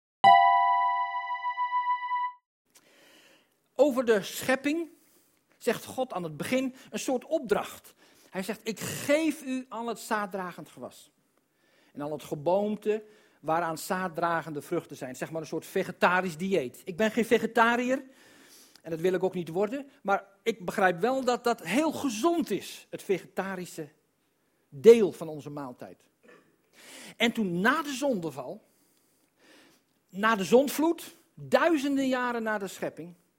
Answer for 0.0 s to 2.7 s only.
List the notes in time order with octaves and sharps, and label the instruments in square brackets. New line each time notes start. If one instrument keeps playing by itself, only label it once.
[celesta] F5 G5 [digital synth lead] B5